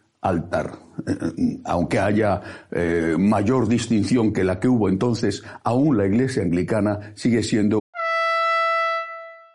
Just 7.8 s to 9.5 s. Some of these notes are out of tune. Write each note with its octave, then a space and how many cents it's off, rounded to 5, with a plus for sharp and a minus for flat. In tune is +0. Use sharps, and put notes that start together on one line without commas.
E5 +10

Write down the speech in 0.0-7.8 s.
altar. Eh, aunque haya eh, mayor distinción que la que hubo entonces, aún la iglesia anglicana sigue siendo